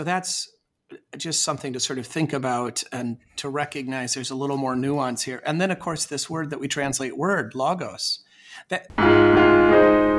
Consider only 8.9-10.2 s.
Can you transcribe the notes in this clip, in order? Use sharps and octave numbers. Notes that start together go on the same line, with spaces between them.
G#2 G#3 F4
G#2 G#3 F4
G#3 D#4 G#4 C5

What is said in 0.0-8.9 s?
that's just something to sort of think about and to recognize there's a little more nuance here. And then, of course, this word that we translate word, logos, that,